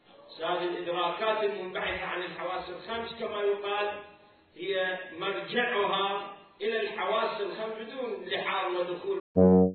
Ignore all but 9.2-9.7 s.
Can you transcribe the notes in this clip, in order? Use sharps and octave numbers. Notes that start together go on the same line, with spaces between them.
F#2